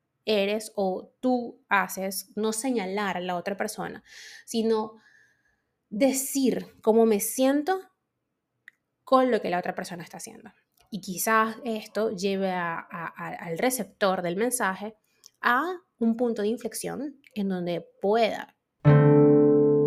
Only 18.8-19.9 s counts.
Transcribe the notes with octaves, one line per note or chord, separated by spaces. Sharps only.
D3 A3 C4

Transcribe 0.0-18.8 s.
eres o tú haces, no señalar a la otra persona, sino decir cómo me siento con lo que la otra persona está haciendo. Y quizás esto lleve al receptor del mensaje a un punto de inflexión en donde pueda